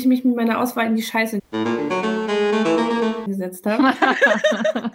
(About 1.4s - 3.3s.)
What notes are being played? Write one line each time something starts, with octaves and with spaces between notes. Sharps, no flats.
A2
A#2
D3
F#3
A3
G#3
A3
E3
A#3
A#3
A3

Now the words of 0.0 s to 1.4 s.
ich mich mit meiner Auswahl in die Scheiße